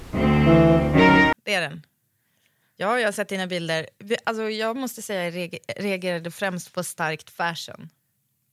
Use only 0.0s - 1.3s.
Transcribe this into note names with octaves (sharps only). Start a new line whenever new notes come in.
D2 C4
E3
F#2 D#3 A#4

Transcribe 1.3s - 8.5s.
Det är den. Ja, jag har sett dina bilder. Alltså, jag måste säga jag reager- reagerade främst på starkt fashion.